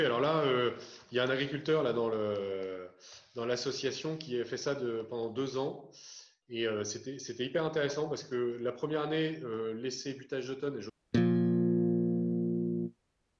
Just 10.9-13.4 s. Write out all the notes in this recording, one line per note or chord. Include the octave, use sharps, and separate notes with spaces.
A#2 F3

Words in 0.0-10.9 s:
Alors là, euh, il y a un agriculteur là dans l'association qui a fait ça pendant deux ans. Et euh, c'était hyper intéressant parce que la première année, euh, l'essai butage d'automne, je